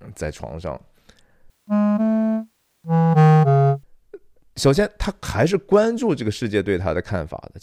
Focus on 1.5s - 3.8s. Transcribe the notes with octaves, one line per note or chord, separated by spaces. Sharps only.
G#3
A3
E3
D#3
C#3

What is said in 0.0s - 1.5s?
在床上。